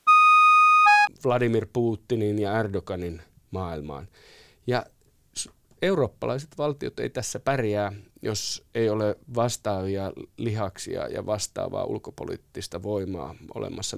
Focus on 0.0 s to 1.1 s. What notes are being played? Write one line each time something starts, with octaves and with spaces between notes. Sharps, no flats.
D#6
G#5